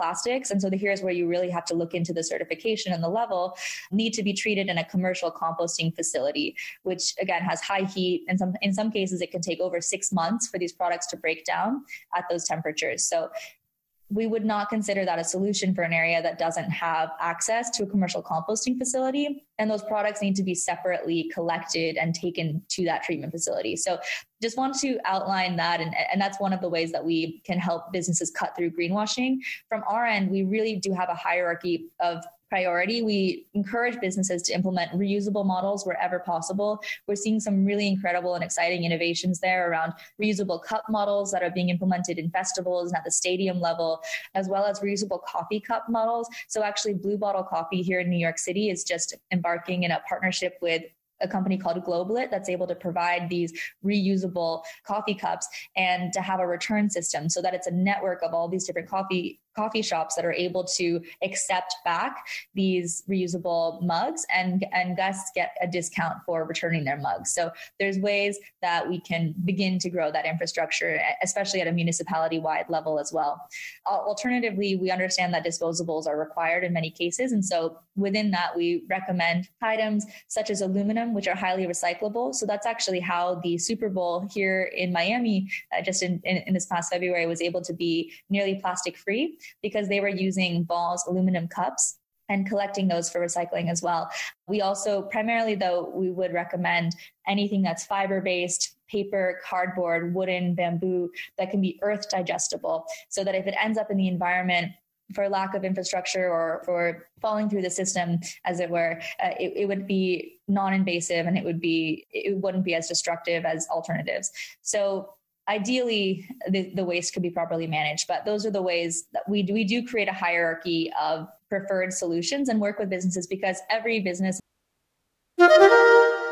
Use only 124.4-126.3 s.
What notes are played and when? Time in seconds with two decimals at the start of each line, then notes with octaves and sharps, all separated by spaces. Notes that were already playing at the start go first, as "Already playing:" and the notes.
125.38 F4
125.49 D#5
125.59 G4
125.70 A#4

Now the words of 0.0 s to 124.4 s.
plastics. And so the, here's where you really have to look into the certification and the level need to be treated in a commercial composting facility which again has high heat. And some in some cases it can take over six months for these products to break down at those temperatures. So we would not consider that a solution for an area that doesn't have access to a commercial composting facility. And those products need to be separately collected and taken to that treatment facility. So just want to outline that. And, and that's one of the ways that we can help businesses cut through greenwashing. From our end, we really do have a hierarchy of priority. We encourage businesses to implement reusable models wherever possible. We're seeing some really incredible and exciting innovations there around reusable cup models that are being implemented in festivals and at the stadium level, as well as reusable coffee cup models. So actually Blue Bottle Coffee here in New York City is just embarking in a partnership with a company called Globelet that's able to provide these reusable coffee cups and to have a return system so that it's a network of all these different coffee coffee shops that are able to accept back these reusable mugs and and guests get a discount for returning their mugs. So there's ways that we can begin to grow that infrastructure especially at a municipality wide level as well. Alternatively we understand that disposables are required in many cases. And so within that we recommend items such as aluminum which are highly recyclable. So that's actually how the super bowl here in miami uh, just in, in, in this past february was able to be nearly plastic free because they were using Ball's aluminum cups and collecting those for recycling as well. We also, primarily though, we would recommend anything that's fiber based, paper, cardboard, wooden, bamboo that can be earth digestible so that if it ends up in the environment, for lack of infrastructure or for falling through the system, as it were, uh, it, it, would be non-invasive and it would be it wouldn't be as destructive as alternatives. So ideally the, the waste could be properly managed but those are the ways that we do we do create a hierarchy of preferred solutions and work with businesses because every business